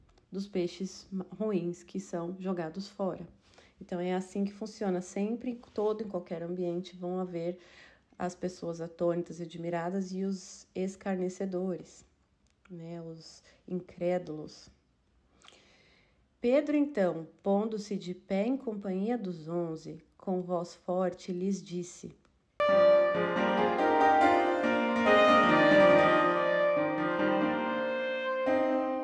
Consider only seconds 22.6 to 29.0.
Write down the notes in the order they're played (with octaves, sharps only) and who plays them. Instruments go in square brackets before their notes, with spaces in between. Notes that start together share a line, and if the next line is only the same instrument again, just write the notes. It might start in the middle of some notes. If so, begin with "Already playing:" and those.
Already playing: [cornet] D5
[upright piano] G3
F3
F3 G#3
[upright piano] G3 A#3 [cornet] C5
[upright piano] F4 G#4
[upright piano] D#4 G4 [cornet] A#4
[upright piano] D#4 G4
[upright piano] D4 F4 [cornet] C5
[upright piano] A#3 D4
A#3
[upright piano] G#3 C4 [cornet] D#5
[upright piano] A#3 D4
F3
[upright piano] D#3 [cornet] D5
[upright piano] G3
F3
[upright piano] D#3 [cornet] D#5
[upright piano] F3
[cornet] D5
[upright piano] D#3 [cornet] C5
[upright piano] F3
D#3 G3
A#3 D4
C4 D#4